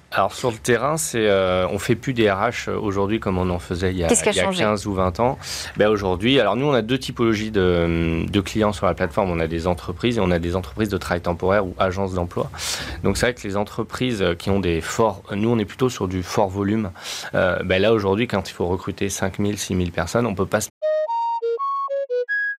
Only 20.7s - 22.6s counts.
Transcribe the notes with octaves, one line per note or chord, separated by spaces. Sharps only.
D#5
A#5
A#4
C#6
C#5
B4
G#6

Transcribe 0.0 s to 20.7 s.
Alors sur le terrain, c'est euh, on fait plus des RH euh, aujourd'hui comme on en faisait il y a, il y a 15 ou 20 ans. Ben aujourd'hui, alors nous on a deux typologies de, de, clients sur la plateforme. On a des entreprises et on a des entreprises de travail temporaire ou agences d'emploi. Donc c'est vrai que les entreprises qui ont des forts, nous on est plutôt sur du fort volume. Euh, ben là aujourd'hui, quand il faut recruter 5000, 6000 personnes, on peut pas se